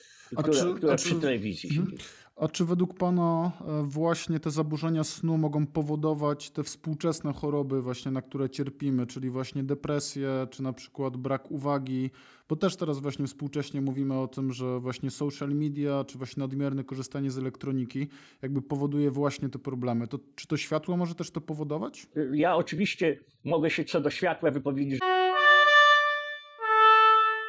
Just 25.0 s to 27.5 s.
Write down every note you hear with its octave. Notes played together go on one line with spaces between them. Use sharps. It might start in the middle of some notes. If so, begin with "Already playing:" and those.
Already playing: F#4
D5
D5
A4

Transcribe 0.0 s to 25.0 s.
która, czy, która przy telewizji siedzi. A czy według Pana e, właśnie te zaburzenia snu mogą powodować te współczesne choroby, właśnie na które cierpimy, czyli właśnie depresję, czy na przykład brak uwagi? Bo też teraz właśnie współcześnie mówimy o tym, że właśnie social media, czy właśnie nadmierne korzystanie z elektroniki jakby powoduje właśnie te problemy. To, czy to światło może też to powodować? Ja oczywiście mogę się co do światła wypowiedzieć,